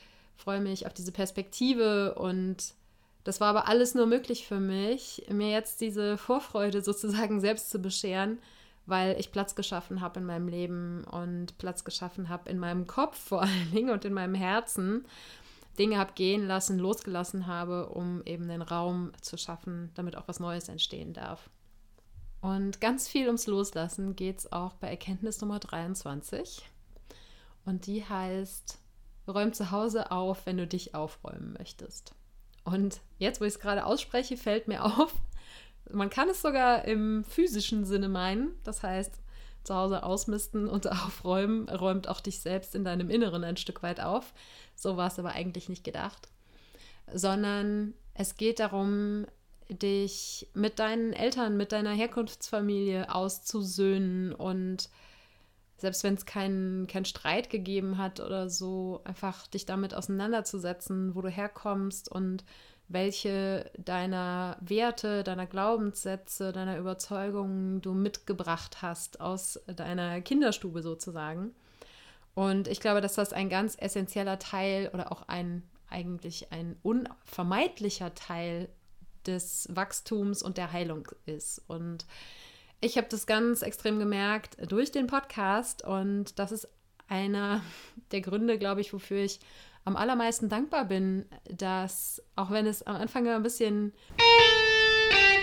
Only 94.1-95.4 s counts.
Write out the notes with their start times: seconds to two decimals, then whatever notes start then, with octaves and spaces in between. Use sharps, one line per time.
94.20 A#4
94.38 A4
95.11 F#4
95.14 G4